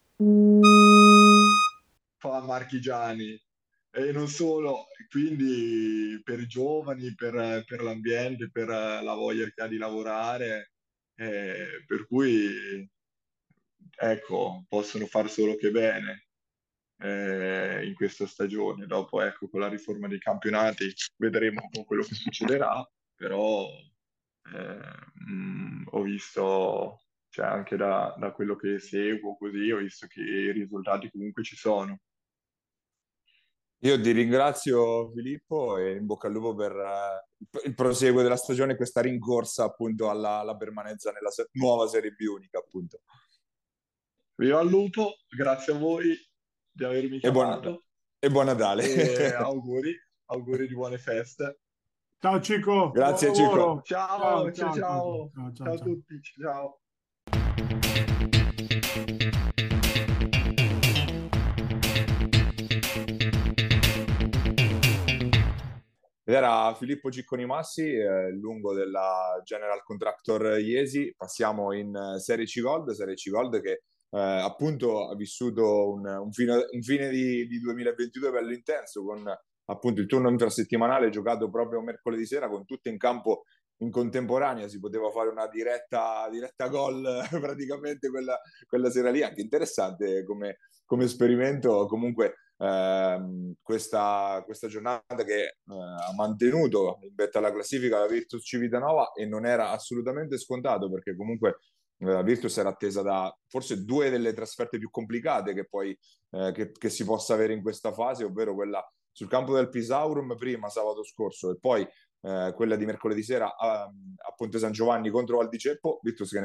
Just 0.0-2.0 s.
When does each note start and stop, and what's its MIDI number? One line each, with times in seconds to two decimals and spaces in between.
0.21 1.53 56
0.64 1.66 87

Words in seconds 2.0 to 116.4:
fa marchigiani. E non solo, quindi per i giovani, per, per l'ambiente, per la voglia che ha di lavorare, eh, per cui ecco, possono far solo che bene eh, in questa stagione. Dopo, ecco, con la riforma dei campionati vedremo un po' quello che succederà, però eh, mh, ho visto, cioè anche da, da quello che seguo così, ho visto che i risultati comunque ci sono. Io ti ringrazio Filippo e in bocca al lupo per uh, il proseguo della stagione, questa rincorsa appunto alla, alla permanenza nella se- nuova Serie B unica appunto. Viva il lupo, grazie a voi di avermi E buon, chiamato e buon Natale. e auguri, auguri di buone feste. Ciao Cico, Grazie, buon lavoro. Ciao, ciao, ciao, ciao, ciao, ciao, ciao a ciao. tutti, ciao. Ed era Filippo Cicconi Massi, eh, lungo della General Contractor Iesi. Passiamo in eh, Serie C Gold, Serie C Gold che eh, appunto ha vissuto un, un fine, un fine di, di 2022 bello intenso con appunto il turno infrasettimanale giocato proprio mercoledì sera con tutte in campo in contemporanea si poteva fare una diretta, diretta gol praticamente quella, quella sera lì, anche interessante come, come esperimento. Comunque ehm, questa, questa giornata che eh, ha mantenuto in vetta alla classifica la Virtus Civitanova e non era assolutamente scontato perché comunque la Virtus era attesa da forse due delle trasferte più complicate che poi eh, che, che si possa avere in questa fase, ovvero quella sul campo del Pisaurum prima sabato scorso e poi eh, quella di mercoledì sera a, a, Ponte San Giovanni contro Valdiceppo, Virtus che ne